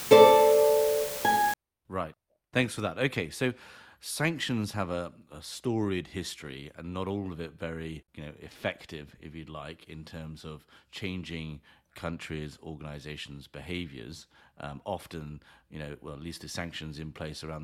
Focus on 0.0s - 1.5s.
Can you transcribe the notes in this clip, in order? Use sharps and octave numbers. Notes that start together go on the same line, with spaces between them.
A4 C5 D5
G#5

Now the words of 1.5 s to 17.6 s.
Right. Thanks for that. Okay, so sanctions have a, a, storied history and not all of it very you know effective if you'd like in terms of changing countries organizations behaviors um, often you know well at least the sanctions in place around